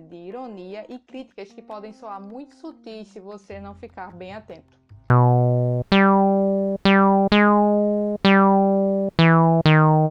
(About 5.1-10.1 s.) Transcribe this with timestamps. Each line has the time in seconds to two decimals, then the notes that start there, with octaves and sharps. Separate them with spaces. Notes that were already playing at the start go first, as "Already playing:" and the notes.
Already playing: B2
5.92 G3
6.85 G3
7.32 G#3
8.25 G3
9.19 E3
9.66 D#3